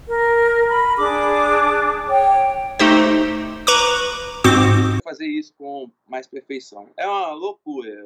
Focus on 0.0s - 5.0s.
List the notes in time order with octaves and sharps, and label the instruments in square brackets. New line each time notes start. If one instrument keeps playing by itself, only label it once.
[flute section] A#4
B5
D4 G#4 D6
C#5 G5
[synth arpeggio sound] A3 D#4 G4 C5
B4 A#5 C#6 D6
G#2 C4 F#4 D6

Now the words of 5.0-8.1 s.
fazer isso com mais perfeição. É uma loucura.